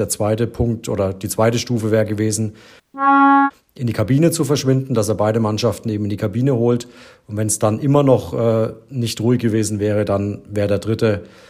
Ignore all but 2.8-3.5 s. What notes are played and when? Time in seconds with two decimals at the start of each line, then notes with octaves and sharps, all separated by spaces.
2.97 C#4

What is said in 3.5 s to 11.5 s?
in die Kabine zu verschwinden, dass er beide Mannschaften eben in die Kabine holt. Und wenn es dann immer noch äh, nicht ruhig gewesen wäre, dann wäre der dritte,